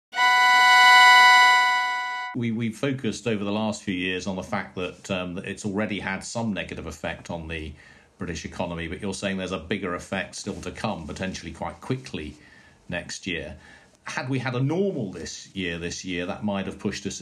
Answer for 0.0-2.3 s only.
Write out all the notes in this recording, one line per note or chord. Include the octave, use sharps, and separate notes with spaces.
F#5 B5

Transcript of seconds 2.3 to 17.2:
we we focused over the last few years on the fact that, um, that it's already had some negative effect on the British economy, but you're saying there's a bigger effect still to come, potentially quite quickly next year. Had we had a normal this year, this year that might have pushed us